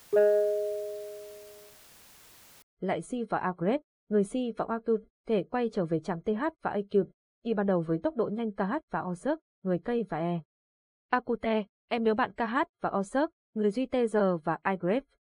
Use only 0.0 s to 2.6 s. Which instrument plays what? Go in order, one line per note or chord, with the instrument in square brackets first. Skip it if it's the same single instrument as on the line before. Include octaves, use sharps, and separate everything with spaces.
[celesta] G#4 D#5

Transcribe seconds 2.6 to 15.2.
lại C và Agret, người C và OQ, thể quay trở về trạng TH và AQ, Y ban đầu với tốc độ nhanh KH và OSERC, người cây và E. Acute, em nếu bạn KH và OSERC, người duy TG và I